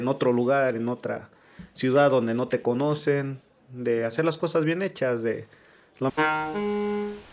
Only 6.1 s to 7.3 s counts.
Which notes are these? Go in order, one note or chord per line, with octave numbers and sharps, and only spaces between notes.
D#3
G#3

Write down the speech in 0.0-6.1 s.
en otro lugar, en otra ciudad donde no te conocen, de hacer las cosas bien hechas, de lo